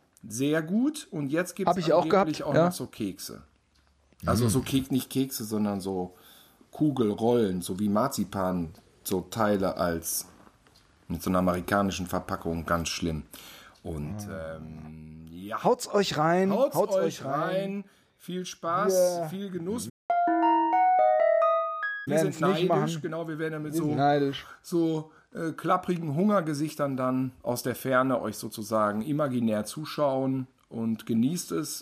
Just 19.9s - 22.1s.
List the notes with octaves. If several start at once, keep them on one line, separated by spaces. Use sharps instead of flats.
F5
E4
A#5
F#5
D#5
E5
D#6
G#6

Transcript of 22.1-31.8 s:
Wir sind neidisch, machen. genau, wir werden ja mit Wir so, neidisch. so äh, klapprigen Hungergesichtern dann aus der Ferne euch sozusagen imaginär zuschauen und genießt es.